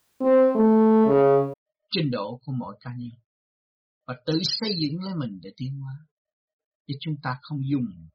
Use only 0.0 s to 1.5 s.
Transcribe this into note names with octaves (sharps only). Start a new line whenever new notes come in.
C4
A3
C#3